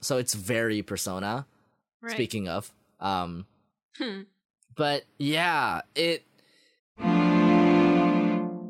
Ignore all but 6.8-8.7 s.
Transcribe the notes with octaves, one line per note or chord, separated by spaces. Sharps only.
F3 F#3 A3 B3 D4 F4